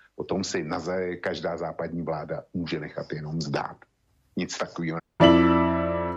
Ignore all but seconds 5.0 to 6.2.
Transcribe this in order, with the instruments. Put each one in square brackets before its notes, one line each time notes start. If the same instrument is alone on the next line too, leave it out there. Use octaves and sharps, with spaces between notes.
[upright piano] F2 E4 D5 E5 F#7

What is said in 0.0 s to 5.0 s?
Potom si na každá západní vláda může nechat jenom zdát. Nic takového